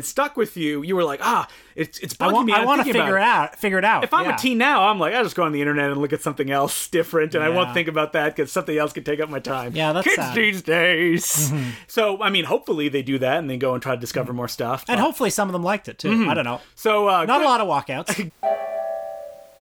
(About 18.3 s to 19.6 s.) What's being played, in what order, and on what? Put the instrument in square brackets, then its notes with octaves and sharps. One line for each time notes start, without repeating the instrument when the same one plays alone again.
[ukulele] C#5 D5 E5 G5